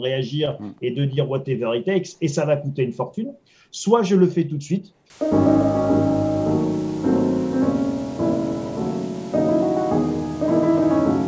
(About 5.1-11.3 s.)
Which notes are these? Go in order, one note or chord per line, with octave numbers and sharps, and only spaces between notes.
D#4
G#1 F#2 D#3 C#4
D#4
D#4
C#4
G#1 F#2 D#3
D#2 D#3 F#3 A3
D#2 D#3 F#3 A3 C4
C4
E1 D#2 C#3 C#4
E1 D#2 C#3 E4
D#2 C#3 F#3 A3
D#2 C#3 F#3 A3 D#4
E4
F#4
F#4
E1 E2 D#3 G#4
D#4
E1 E2 D#3 E4
E4
D#4
C#4
C#3 F#3 A3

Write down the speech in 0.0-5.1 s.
réagir mm. et de dire whatever it takes, et ça va coûter une fortune. Soit je le fais tout de suite,